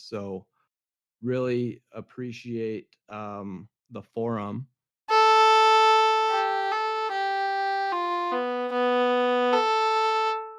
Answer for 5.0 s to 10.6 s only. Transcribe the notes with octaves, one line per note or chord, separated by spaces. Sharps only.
A4
G4
A4
G4
F4
B3
B3
A4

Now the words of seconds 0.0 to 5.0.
So really appreciate um, the forum